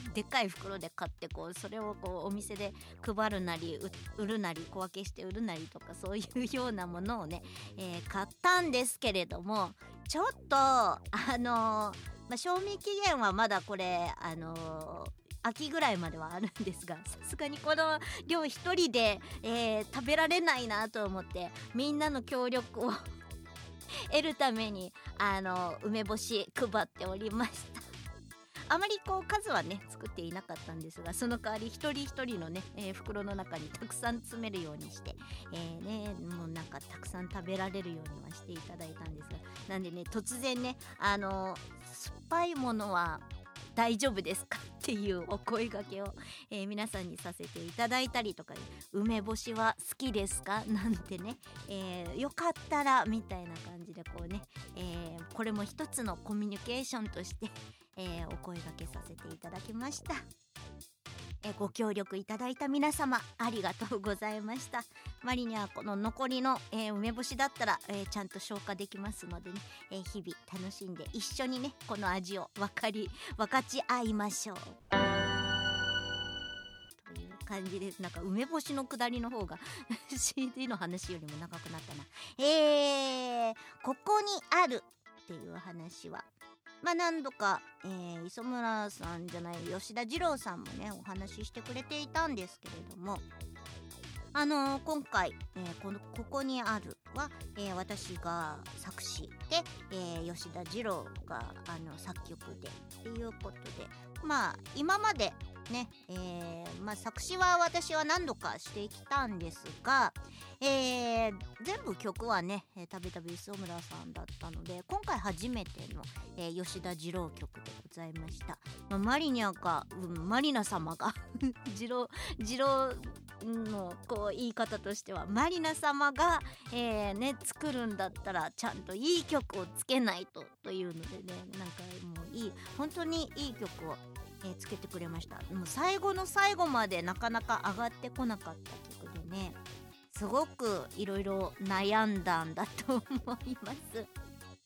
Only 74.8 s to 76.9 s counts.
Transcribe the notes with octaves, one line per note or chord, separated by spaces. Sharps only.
A#1 G2 G3 B3 F#6